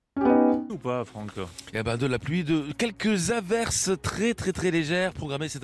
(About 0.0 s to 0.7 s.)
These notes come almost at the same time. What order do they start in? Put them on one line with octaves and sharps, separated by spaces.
C#4 G4 B3 D#4